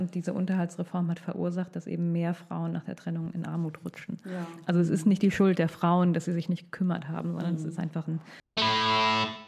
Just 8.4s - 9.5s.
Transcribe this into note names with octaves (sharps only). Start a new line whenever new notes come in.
A3 E4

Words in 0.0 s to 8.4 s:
Und diese Unterhaltsreform hat verursacht, dass eben mehr Frauen nach der Trennung in Armut rutschen. Ja. Also es ist nicht die Schuld der Frauen, dass sie sich nicht gekümmert haben, sondern es ist einfach ein